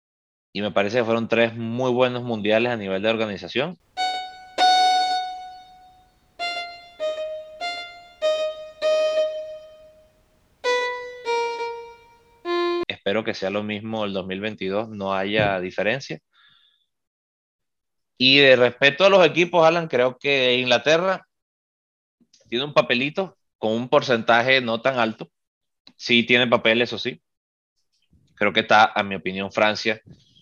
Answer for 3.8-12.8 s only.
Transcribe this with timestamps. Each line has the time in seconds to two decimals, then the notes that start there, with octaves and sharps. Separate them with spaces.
3.97 F#5
4.58 F#5
6.40 F5
7.00 D#5
7.61 F5
8.22 D#5
8.82 D#5
10.65 B4
11.25 A#4
12.46 F4